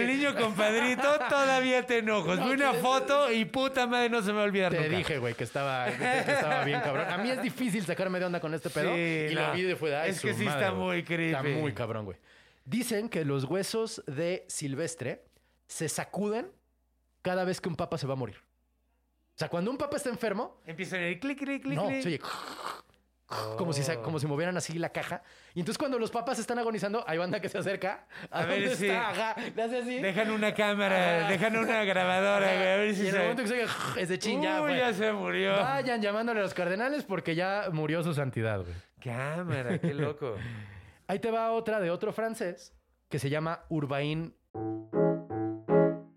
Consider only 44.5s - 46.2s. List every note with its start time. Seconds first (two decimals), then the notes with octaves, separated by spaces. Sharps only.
44.55 A2
44.92 E3 G#3 C#4
45.30 A2
45.68 E3 G#3 C#4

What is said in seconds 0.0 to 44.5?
sí, el niño compadrito todavía tiene ojos. Vi una foto y puta madre, no se me va a olvidar Te nunca. dije, güey, que estaba, que estaba bien cabrón. A mí es difícil sacarme de onda con este pedo. Y lo no. vi de fuera. Es que sí está muy creepy. Está muy cabrón, güey. Dicen que los huesos de Silvestre se sacuden cada vez que un papa se va a morir. O sea, cuando un papa está enfermo, Empiezan a ir clic, clic, clic, no, clic. se oye como, si, se- como si movieran así la caja. Y entonces cuando los papas están agonizando, hay banda que se acerca. A, A ver dónde si- está, ajá, le hace así. Dejan una cámara, dejan una grabadora, güey. A ver si y en se. el momento que se oye ese chin, ya, ya se murió. Vayan llamándole a los cardenales porque ya murió su santidad, güey. Cámara, qué loco. Ahí te va otra de otro francés que se llama Urbain,